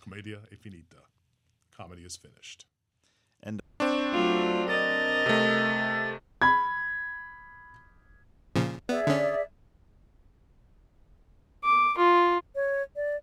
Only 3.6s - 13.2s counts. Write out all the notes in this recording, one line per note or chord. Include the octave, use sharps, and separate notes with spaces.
C4 D4 C#6
F#3 A3 F4
A#4 D#5 A6
C3 A3
B5 G#6
A#2 C#3 F3
B3 G#4 D5 E5
D3 C#4
D6
F4
C#5
D5